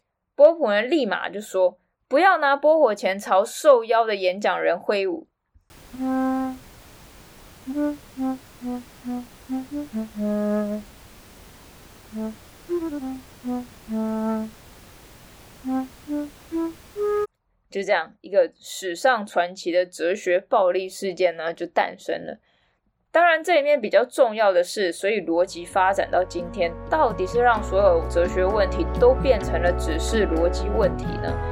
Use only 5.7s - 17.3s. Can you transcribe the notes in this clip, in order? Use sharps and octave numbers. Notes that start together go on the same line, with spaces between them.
B3
C4
C4
D4
C4
B3
B3
C4
D4
A3
G#3
A3
F4
E4
D4
C4
B3
A3
C4
D4
E4
G#4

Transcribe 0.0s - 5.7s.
波普呢立马就说：“不要拿拨火钳朝受邀的演讲人挥舞。”